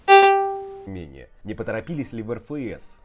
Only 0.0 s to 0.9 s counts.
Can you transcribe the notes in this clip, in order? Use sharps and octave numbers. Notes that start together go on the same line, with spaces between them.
G4